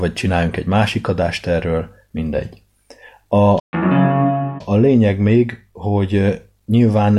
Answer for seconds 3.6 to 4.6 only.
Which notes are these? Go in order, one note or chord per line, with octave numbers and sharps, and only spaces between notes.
E2
F#2
C#3